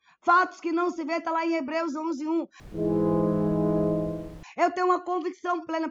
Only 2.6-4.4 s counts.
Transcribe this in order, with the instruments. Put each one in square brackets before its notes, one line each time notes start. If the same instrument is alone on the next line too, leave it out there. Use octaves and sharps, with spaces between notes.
[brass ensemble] G#2 E3 G#3